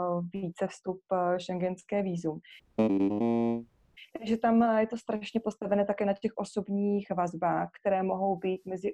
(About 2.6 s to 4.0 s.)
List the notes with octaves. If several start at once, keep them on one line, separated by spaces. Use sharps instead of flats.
A2
G2
G2
G#2
A#2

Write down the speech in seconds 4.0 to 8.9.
Takže tam je to strašně postavené také na těch osobních vazbách, které mohou být mezi